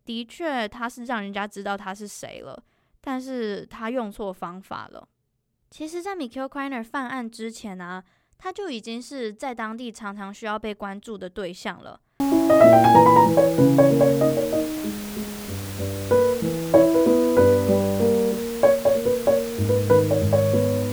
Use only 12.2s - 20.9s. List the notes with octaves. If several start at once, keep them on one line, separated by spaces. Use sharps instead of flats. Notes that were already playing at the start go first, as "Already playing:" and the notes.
Already playing: C#4
E4
D#5
A#2 E5
G5
G#5
E3 A#5
B5
A#5
E3
C#5
C#3 B4
C#5
A#3
C#5
D#4 D#5
C#5
D#4 D#5
G#3
G#3
G2
G2
A#3 B4
E3
E4 C#5
B4
B3
G2 B4
G3
A#3
A#3
A#3 C#5
C#5
A#3
B4
A#3 C#5
G#2
B4
D#3 B4
C#5
G#2
C#5
B3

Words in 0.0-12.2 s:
的确，他是让人家知道他是谁了，但是他用错方法了。其实，在 Mikio Kreiner 犯案之前啊。他就已经是在当地常常需要被关注的对象了。